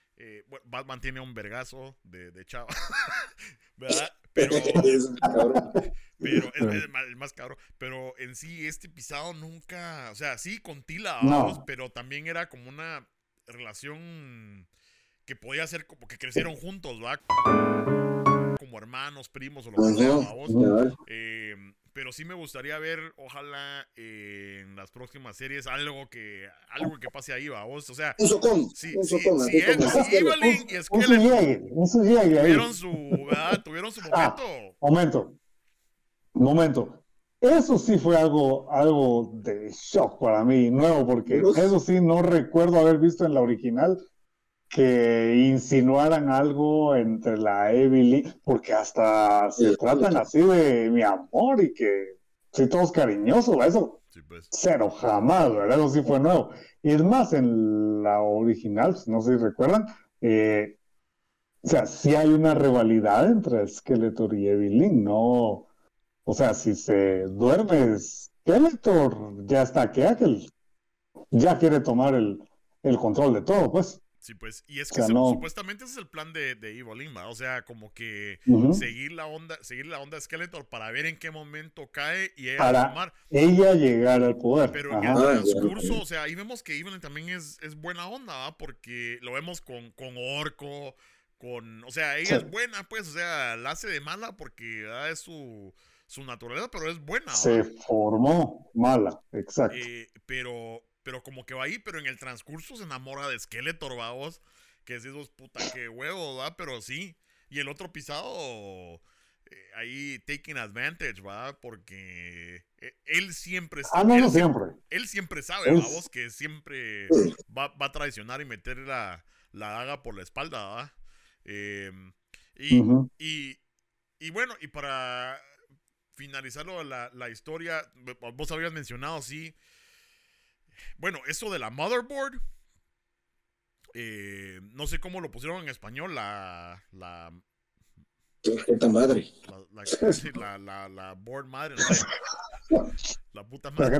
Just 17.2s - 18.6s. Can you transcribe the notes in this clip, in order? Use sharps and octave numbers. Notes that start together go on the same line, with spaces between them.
B5
C#6
A2 G#3 B3 D4 D6
C#3 G#3 D4
C#3 G#3 D4 C#6